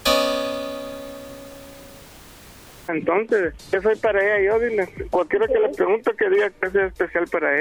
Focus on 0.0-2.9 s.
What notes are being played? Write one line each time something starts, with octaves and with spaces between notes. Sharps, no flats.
B3 C#4 D5 D#5 G#5